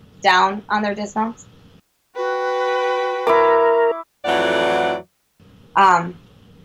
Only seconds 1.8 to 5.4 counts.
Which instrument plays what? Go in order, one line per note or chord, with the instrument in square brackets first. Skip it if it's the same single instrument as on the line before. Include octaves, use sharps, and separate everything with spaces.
[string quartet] F#4 B4 G5
[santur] E4 C#6 D6 [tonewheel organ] A#4
[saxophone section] F2 A2 E3 F#3 D5 F#5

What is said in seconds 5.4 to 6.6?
Um,